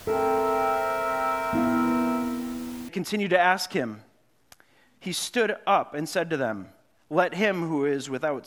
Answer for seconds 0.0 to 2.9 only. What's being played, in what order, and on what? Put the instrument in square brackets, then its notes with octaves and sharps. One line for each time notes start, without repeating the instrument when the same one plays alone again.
[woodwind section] C4 [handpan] A4 [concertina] A#4 E5
[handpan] B3 E4 F5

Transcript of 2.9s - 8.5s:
continued to ask him. He stood up and said to them, Let him who is without